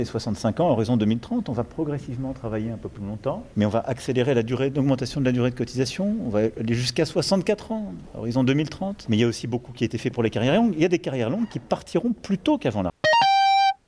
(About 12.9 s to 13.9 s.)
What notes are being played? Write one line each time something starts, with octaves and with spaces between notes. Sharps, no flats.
D#5
A#5
G5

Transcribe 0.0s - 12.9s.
65 ans horizon 2030, on va progressivement travailler un peu plus longtemps, mais on va accélérer la durée d'augmentation de la durée de cotisation, on va aller jusqu'à 64 ans horizon 2030. Mais il y a aussi beaucoup qui a été fait pour les carrières longues. Il y a des carrières longues qui partiront plus tôt qu'avant la